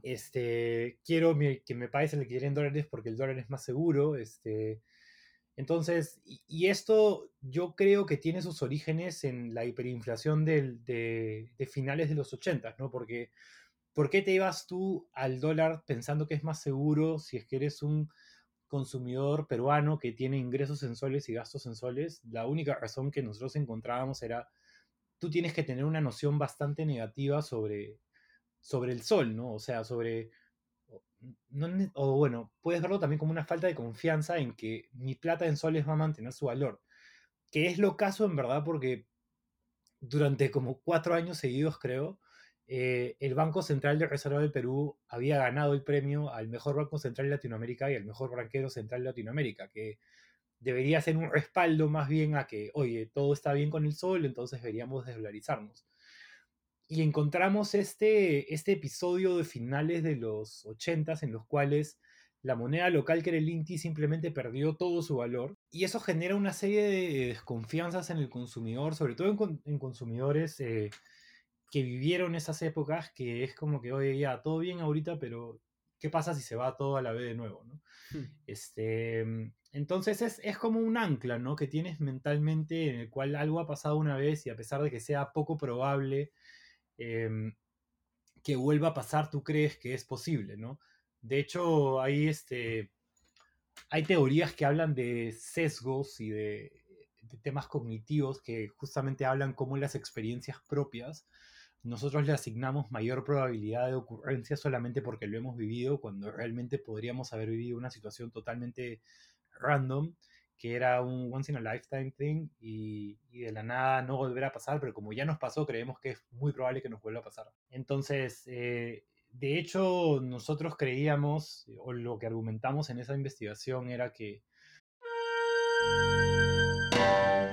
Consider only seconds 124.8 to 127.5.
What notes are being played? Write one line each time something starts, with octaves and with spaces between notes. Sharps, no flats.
A#4 G6
F#1
G2 G3